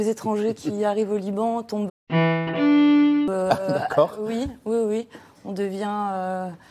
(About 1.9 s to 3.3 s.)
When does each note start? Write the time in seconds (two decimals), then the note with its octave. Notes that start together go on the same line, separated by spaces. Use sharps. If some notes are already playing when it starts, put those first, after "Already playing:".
2.11 E3
2.56 D4